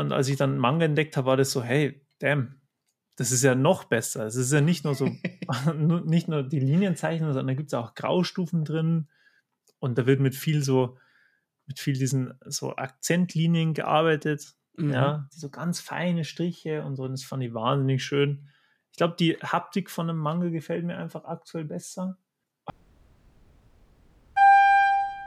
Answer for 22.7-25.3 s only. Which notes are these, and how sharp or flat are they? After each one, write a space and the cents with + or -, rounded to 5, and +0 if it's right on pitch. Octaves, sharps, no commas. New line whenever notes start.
G5 +25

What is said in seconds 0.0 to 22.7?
Und als ich dann Manga entdeckt habe, war das so, hey, damn, das ist ja noch besser. Es ist ja nicht nur so, nicht nur die Linienzeichnung, sondern da gibt es auch Graustufen drin. Und da wird mit viel so, mit viel diesen so Akzentlinien gearbeitet. Mhm. Ja, so ganz feine Striche und so. Und das fand ich wahnsinnig schön. Ich glaube, die Haptik von einem Manga gefällt mir einfach aktuell besser